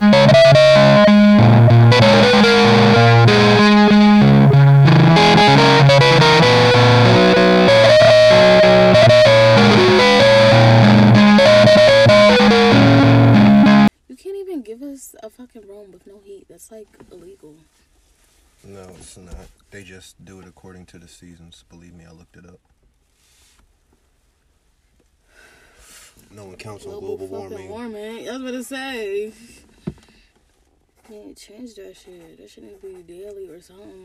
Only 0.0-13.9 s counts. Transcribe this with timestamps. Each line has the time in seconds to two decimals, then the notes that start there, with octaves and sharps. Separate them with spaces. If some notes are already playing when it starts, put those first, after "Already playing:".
Already playing: G#3
0.13 C#3 C#5
0.29 D#5
0.34 E5
0.45 C#3
0.55 D#5
0.76 G#3
1.07 G#3
1.39 A#2
1.70 A#2
1.92 B4
2.02 G#3 C#5
2.13 A#4
2.23 B4
2.33 G#3
2.43 A#4
2.64 A#2
2.96 A#2
3.27 G#3 G#4
3.59 G#3
3.91 G#3
4.21 C#3
4.53 C#3
4.85 E3
5.16 G#3 G#4
5.37 G#4
5.48 C#3
5.58 A#4
5.79 C#3
5.89 C#5
6.01 B4
6.11 E3
6.21 A#4
6.42 A#2 B4
6.74 A#2
7.05 F#3
7.36 F#3
7.68 A#2 C#5
7.84 E5
7.89 D#5
8.00 A#2 E5
8.10 D#5
8.31 F#3
8.63 F#3
8.93 A#2 D#5
9.02 E5
9.09 D#5
9.25 A#2 C#5
9.57 G#3 A#4
9.71 G#4
9.78 F#4
9.88 G#3
9.99 B4
10.19 A#2 C#5
10.52 A#2
10.82 G#3
11.14 G#3
11.38 C#5
11.45 A#2 D#5
11.67 D#5
11.77 A#2 D#5
11.88 C#5
12.09 G#3 D#5
12.29 B4
12.39 G#3
12.51 A#4
12.71 A#2 C#4
13.03 A#2
13.34 G#3
13.66 G#3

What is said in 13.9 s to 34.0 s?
you can't even give us a fucking room with no heat. That's like illegal. No, it's not. They just do it according to the seasons. Believe me, I looked it up. No one counts on global warming. warming. I was about to say. Yeah, change that shit. That shit need to be daily or something.